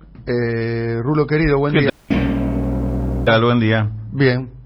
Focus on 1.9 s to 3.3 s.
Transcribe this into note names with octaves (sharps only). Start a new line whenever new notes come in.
B1 G3 A#3 C#4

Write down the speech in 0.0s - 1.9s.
Eh, Rulo querido, buen ¿Qué día.